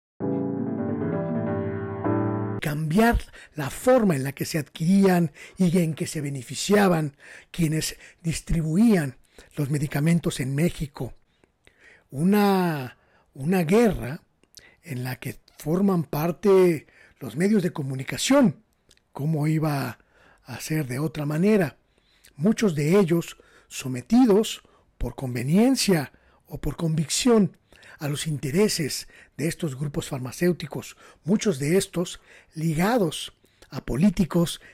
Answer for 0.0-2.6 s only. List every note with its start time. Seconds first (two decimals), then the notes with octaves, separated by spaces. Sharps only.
0.20 A2 C#3 E3 G3
0.57 A#2
0.67 A2
0.78 G2 A#2
0.88 A#2 D3
1.01 C#3 E3
1.12 E3 G3
1.28 A#2
1.35 A2
1.46 G2
2.04 A2 G3 D4